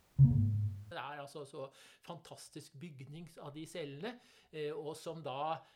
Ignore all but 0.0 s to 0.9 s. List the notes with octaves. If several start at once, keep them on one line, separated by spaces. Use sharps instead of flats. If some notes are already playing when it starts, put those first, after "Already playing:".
C#3
A#3
G#2